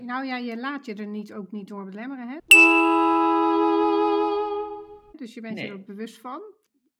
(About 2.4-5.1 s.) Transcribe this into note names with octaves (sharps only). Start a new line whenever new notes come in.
E4 G#4 E7